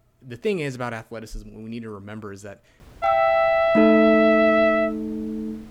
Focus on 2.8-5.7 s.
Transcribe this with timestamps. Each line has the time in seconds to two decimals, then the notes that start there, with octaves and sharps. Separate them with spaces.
3.04 E5 G5 E6
3.75 A3 D#4 A4